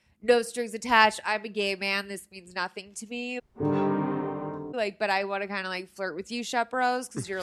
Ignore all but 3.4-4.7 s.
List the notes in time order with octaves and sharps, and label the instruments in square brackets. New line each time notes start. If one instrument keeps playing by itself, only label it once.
[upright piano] D3 [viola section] D#3 G3 C4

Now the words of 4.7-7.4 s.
Like, but I want to kind of like flirt with you, Shep Rose, because you're